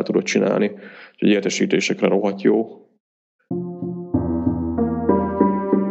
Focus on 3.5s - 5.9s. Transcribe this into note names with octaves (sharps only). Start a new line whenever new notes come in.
F3
F3
E2
E2
A#3
G3
G3
G3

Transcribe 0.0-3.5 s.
tudod csinálni. Úgyhogy értesítésekre rohadt jó.